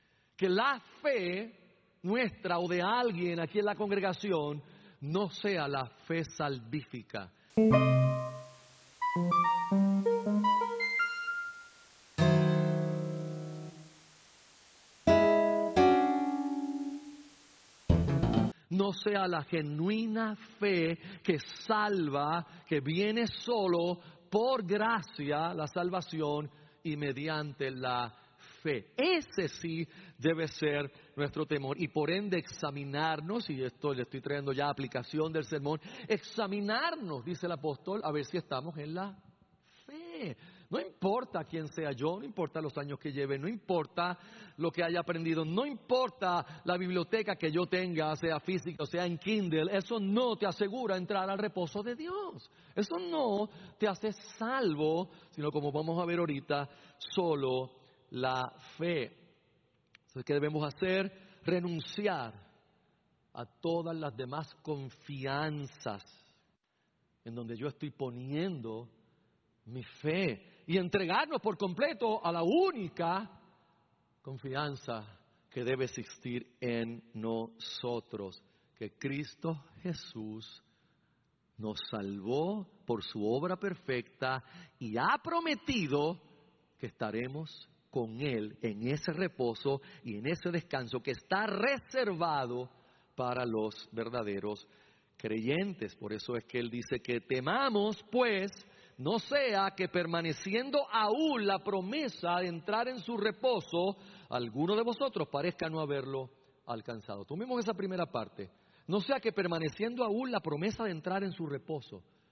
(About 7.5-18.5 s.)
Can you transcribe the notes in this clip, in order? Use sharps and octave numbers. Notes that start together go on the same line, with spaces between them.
A3
C3 D#5 C6 D6
B5
F3
D6
A#5
G3
A#4
G#3
B5
A#4
C7
F6
D#3 F#3 E4 C5
G#3 E4
C#4 D4 F#4
E2 D3 E3
C#3 E3
A1 A#2
A2 F3 G3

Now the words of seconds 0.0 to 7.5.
Que la fe nuestra o de alguien aquí en la congregación no sea la fe salvífica,